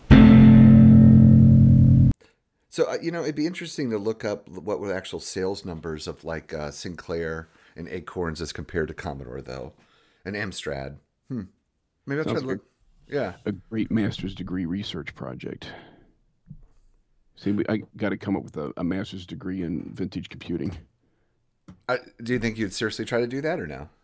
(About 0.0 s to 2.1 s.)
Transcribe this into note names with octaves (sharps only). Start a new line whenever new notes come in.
F1 G2 A3 C4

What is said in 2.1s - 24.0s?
So uh, you know, it'd be interesting to look up what were the actual sales numbers of like uh, Sinclair and Acorns as compared to Commodore, though, and Amstrad. Hmm. Maybe I'll try to look. Yeah. A great master's degree research project. See, we, I got to come up with a, a master's degree in vintage computing. I, do you think you'd seriously try to do that or no?